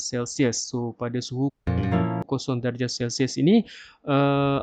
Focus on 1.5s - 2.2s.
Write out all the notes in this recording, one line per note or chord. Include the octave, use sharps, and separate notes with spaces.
F2 A#2
G2
F#2
F3 A#3 C#4 E4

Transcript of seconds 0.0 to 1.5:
Celsius. So, pada suhu